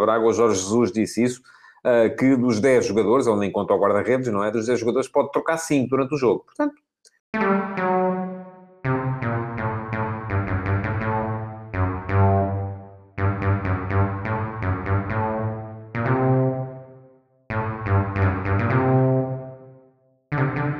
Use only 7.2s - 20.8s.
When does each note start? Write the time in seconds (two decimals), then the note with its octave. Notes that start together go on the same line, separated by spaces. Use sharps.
7.34 A3
7.41 G3
7.77 F#3
8.85 C3
9.22 A#2
9.57 A2
9.93 A2
10.30 G2
10.47 F#2
10.66 G2
10.84 A2
11.01 A2
11.74 F#2
12.09 G2
13.18 G2
13.42 G2
13.65 F#2
13.90 G2
14.25 A2
14.62 F#2
14.86 G2
15.10 A2
15.95 A#2
16.05 C3
17.50 A2
17.86 G2
18.16 G2
18.22 F#2
18.45 G2
18.59 A#2
18.70 C3
20.32 D3
20.37 C3
20.56 D3